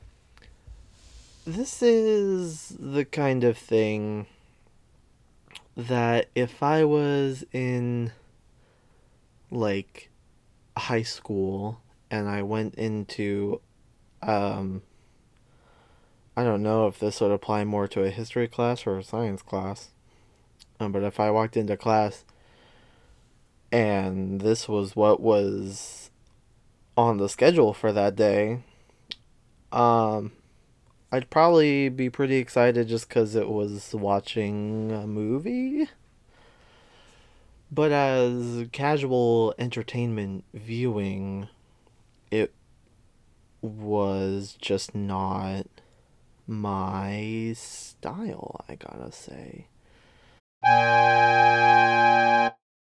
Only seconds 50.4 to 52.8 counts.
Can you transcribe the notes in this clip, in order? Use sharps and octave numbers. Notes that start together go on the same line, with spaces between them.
A#2 G5 G#5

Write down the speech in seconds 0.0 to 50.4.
This is the kind of thing that if I was in like high school and I went into um I don't know if this would apply more to a history class or a science class. Um, but if I walked into class and this was what was on the schedule for that day, um, I'd probably be pretty excited just because it was watching a movie. But as casual entertainment viewing, it was just not my style, I gotta say.